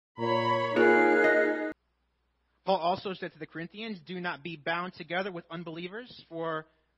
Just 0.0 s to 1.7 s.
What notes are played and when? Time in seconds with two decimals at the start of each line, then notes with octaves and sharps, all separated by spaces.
0.19 A#2 C#5 A#5 B5
0.76 A#3 D#4 F4 G#4 A#4 C#5 F6 F#6
1.24 D#5